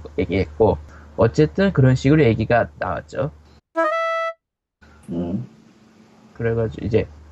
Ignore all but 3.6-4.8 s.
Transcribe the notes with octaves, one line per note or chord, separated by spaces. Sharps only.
E4
D#5
E5